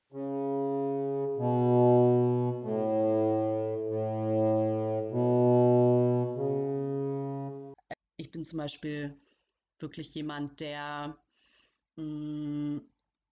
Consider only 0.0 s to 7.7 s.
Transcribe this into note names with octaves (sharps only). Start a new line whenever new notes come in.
C#3
B2
A2
A2
B2
C#3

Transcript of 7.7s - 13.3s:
Ich bin zum Beispiel wirklich jemand, der mh, mm,